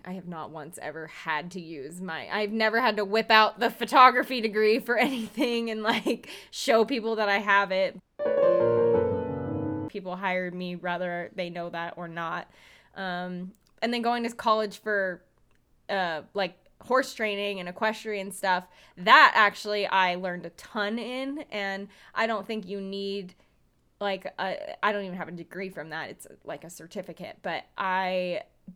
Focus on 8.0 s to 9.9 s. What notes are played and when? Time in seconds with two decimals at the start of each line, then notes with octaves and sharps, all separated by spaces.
8.19 D5
8.25 A3 B4 C#5
8.37 C#5
8.42 F3 C5 D5
8.60 A#1 A#4 C5
8.77 A#1 A#4 C5
8.94 F#2 A4 B4
9.11 F#2
9.28 C#3
9.46 G#1
9.62 D#3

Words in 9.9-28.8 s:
People hired me whether they know that or not. Um, and then going to college for uh, like horse training and equestrian stuff, that actually I learned a ton in and I don't think you need like I I don't even have a degree from that. It's like a certificate, but I